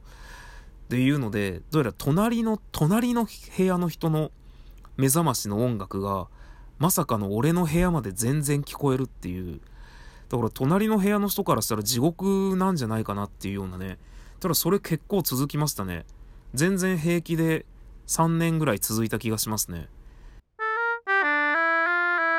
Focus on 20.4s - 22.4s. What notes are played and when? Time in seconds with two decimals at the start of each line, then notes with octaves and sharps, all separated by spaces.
20.60 A4
20.77 A#4
21.08 G4
21.23 D4
21.55 E4
21.86 F4
22.18 E4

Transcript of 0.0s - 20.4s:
っていうので、どうやら隣の、隣の部屋の人の目覚ましの音楽が、まさかの俺の部屋まで全然聞こえるっていう。だから隣の部屋の人からしたら地獄なんじゃないかなっていうようなね。ただそれ結構続きましたね。全然平気で 3年ぐらい続いた気がしますね。